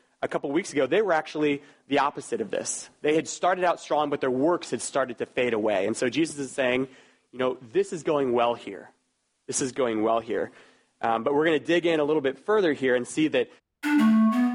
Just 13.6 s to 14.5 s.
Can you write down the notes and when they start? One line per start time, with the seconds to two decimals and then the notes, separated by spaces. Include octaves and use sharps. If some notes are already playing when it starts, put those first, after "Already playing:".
13.84 D4
13.98 A3
14.32 B3